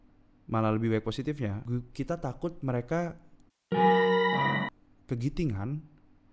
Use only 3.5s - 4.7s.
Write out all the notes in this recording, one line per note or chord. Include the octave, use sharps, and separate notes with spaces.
F#3 A#4 G#5 B5 A#6
C#2 F#2 D5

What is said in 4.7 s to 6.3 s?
kegitingan